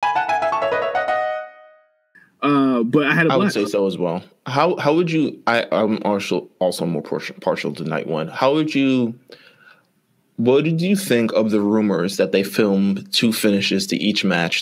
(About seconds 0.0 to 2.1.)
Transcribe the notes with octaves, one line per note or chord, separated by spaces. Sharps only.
G#5 B5
F#5 A5
E5 G#5
E5 G#5
A5 C#6
C#5 E5
B4 D#5
C#5 E5
D#5 F#5
D#5 F#5